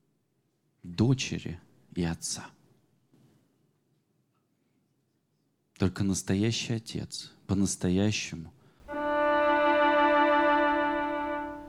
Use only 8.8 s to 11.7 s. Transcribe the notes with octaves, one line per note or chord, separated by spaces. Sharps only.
D4 E4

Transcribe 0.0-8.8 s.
дочери и отца. Только настоящий отец, по-настоящему,